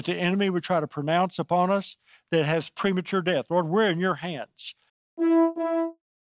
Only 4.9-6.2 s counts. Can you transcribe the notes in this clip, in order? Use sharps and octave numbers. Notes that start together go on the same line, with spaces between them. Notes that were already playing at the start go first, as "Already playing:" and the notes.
E4
E4